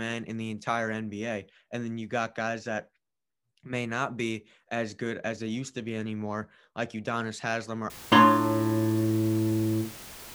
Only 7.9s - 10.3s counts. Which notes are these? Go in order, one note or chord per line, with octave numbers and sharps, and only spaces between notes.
A2 D4 F4 C#5 A#5 C6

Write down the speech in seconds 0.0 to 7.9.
men in the entire NBA. And then you got guys that may not be as good as they used to be anymore, like Udonis Haslem or